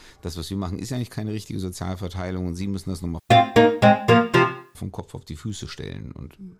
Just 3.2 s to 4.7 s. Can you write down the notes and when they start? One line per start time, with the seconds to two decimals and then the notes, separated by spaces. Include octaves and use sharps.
3.30 C4 F4
3.56 A#3 D#4
3.82 G#3 C4
4.08 F3 A#3
4.34 C3 F3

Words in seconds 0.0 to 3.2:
das, was wir machen, ist ja eigentlich keine richtige Sozialverteilung und Sie müssen das nochmal